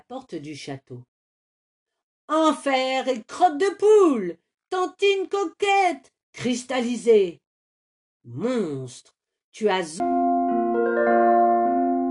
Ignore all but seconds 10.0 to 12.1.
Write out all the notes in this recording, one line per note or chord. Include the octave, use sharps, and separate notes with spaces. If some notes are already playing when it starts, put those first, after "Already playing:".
Already playing: C4 F4 F5
A#3 F4
A#4
C5
D5
A#3 F4 F5
C4 F4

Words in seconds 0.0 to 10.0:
porte du château. Enfer et crotte de poule, tantine coquette, cristallisée. Monstre, tu as